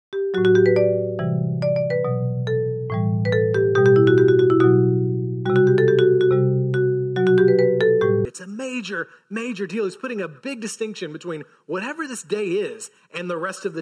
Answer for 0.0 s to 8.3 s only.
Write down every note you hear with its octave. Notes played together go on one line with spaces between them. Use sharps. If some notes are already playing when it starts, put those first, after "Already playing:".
G4
A2 F#3 F#4
F#4
G4
B4
D5
C3 E3 G3
D5
D5
B4
B2 F#3
A4
A2 E3 G3
B4
A4
G4
B2 G3 G4
G4
E4
F#4
G4
F#4
F#4
E4
B2 F#3 F#4
C3 G3 F#4
F#4
G4
A4
G4
F#4
F#4
C3 G3
F#4
B2 F#3 F#4
F#4
G4
B4
B4
A4
A2 G3 G4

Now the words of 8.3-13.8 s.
It's a major, major deal. He's putting a big distinction between whatever this day is and the rest of the